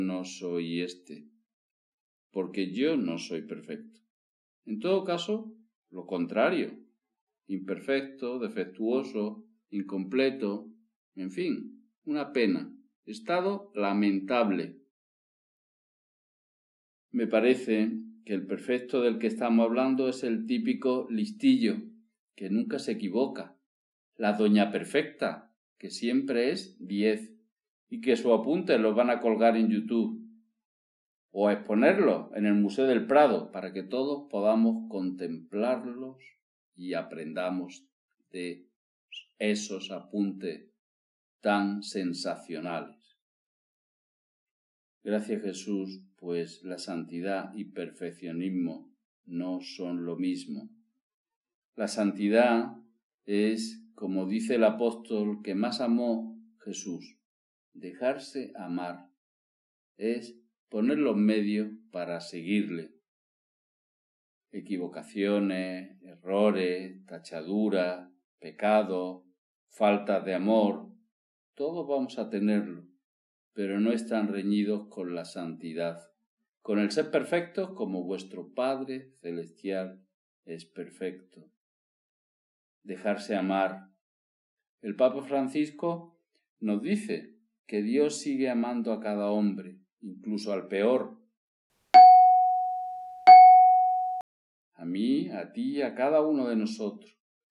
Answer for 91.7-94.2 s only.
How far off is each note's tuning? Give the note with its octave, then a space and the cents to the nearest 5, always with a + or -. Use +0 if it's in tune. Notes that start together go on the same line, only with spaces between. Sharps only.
F#5 -5
F#5 +0